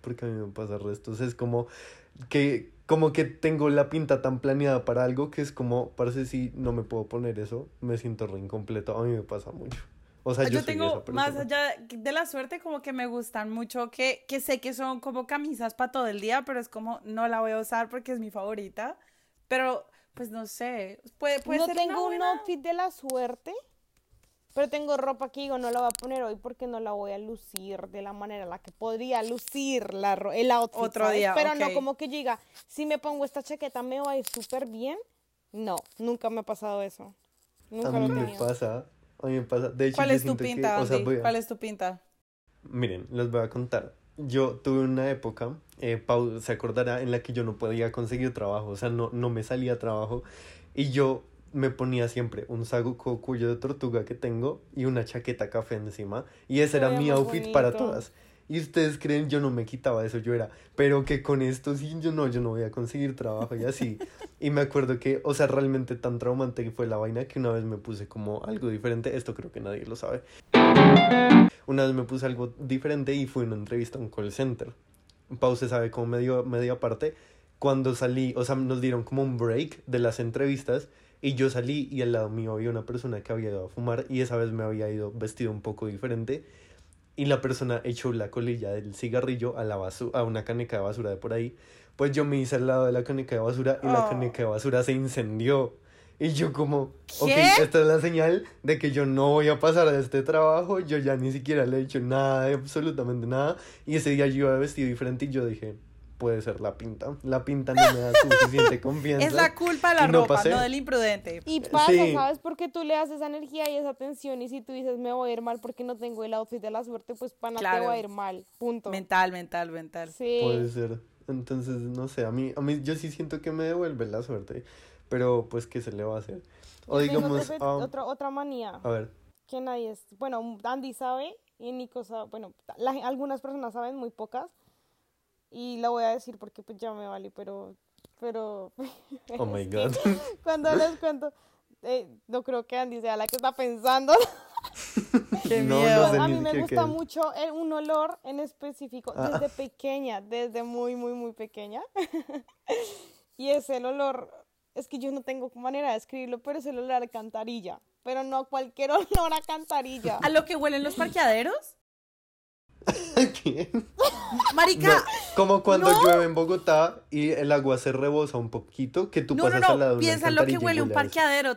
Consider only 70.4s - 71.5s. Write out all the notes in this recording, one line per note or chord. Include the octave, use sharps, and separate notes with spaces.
B3 E4 G4 A4 C5
F2 D3 F#3 G#3 C#4 G4
F5
B3
F#3 A#3 D4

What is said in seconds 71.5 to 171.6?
una vez me puse algo diferente y fue una entrevista a un call center. Pau se sabe como medio, media parte, cuando salí, o sea, nos dieron como un break de las entrevistas y yo salí y al lado mío había una persona que había ido a fumar y esa vez me había ido vestido un poco diferente y la persona echó la colilla del cigarrillo a la basura, a una caneca de basura de por ahí. Pues yo me hice al lado de la caneca de basura y la Oh. caneca de basura se incendió. Y yo como, ok, ¿Qué? esta es la señal de que yo no voy a pasar de este trabajo, yo ya ni siquiera le he hecho nada, absolutamente nada. Y ese día yo iba vestido diferente y yo dije, puede ser la pinta. La pinta no me da suficiente confianza. Es la culpa de la no ropa, pasé. no del imprudente. Y pasa, Sí. ¿sabes? Porque tú le das esa energía y esa tensión y si tú dices me voy a ir mal porque no tengo el outfit de la suerte, pues pana te Claro. va a ir mal. Punto. Mental, mental, mental. Sí. Puede ser. Entonces, no sé, a mí, a mí yo sí siento que me devuelve la suerte. Pero pues, ¿qué se le va a hacer? O Yo digamos, otra, ah, otra, otra manía a ver, que nadie es. Bueno, Andy sabe y Nico sabe. Bueno, la- algunas personas saben, muy pocas. Y la voy a decir porque pues ya me vale, pero. Pero. oh my god. cuando les cuento. eh, no creo que Andy sea la que está pensando. Qué No, no miedo. sé a mí me gusta mucho el- un olor en específico Ah. desde pequeña, desde muy, muy, muy pequeña. y es el olor, es que yo no tengo manera de describirlo, pero es el olor a alcantarilla. Pero no cualquier olor a cantarilla. ¿A lo que huelen los parqueaderos? ¿Qué? Marica, No, como cuando no. llueve en Bogotá y el agua se rebosa un poquito, que tú no, no, pasas al lado piensa lo que huele un huele parqueadero.